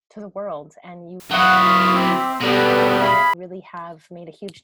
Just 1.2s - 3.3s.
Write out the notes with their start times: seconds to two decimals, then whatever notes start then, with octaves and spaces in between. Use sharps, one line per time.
1.31 F#3 E4 F5 F#5 C#6 D#6
1.62 F4
1.94 C4 E5 D6 E6
2.41 B2 G3 B3 G4 A4 B4
2.99 G#4 E5 F5 B5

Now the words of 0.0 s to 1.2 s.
to the world and you